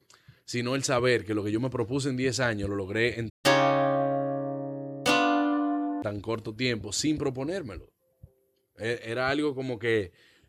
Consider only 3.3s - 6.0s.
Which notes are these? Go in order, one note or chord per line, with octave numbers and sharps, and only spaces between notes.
C#3 D#4 F4 G4 C#5
B3 D4 F4